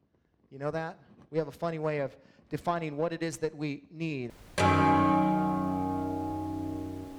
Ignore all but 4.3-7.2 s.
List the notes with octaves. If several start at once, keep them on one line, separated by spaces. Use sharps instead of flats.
F#2 D#3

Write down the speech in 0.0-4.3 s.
You know that? We have a funny way of defining what it is that we need.